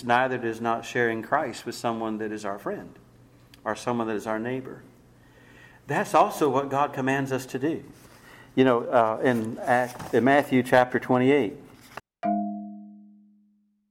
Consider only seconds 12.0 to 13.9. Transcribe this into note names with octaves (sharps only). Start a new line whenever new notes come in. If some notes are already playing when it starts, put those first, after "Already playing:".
G#3 D#4 E5 F5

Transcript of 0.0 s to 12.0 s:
Neither does not sharing Christ with someone that is our friend or someone that is our neighbor. That's also what God commands us to do. You know, uh, in, in Matthew chapter 28,